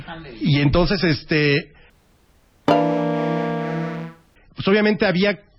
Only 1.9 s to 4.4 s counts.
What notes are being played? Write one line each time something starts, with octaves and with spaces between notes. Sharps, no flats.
E3 A#3 D4 B4 F5